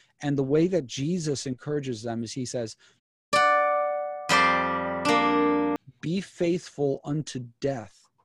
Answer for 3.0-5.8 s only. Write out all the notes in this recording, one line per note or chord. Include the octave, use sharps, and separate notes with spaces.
D5 F#5
F2 G3 C5 D5
A#3 D4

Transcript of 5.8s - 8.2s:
be faithful unto death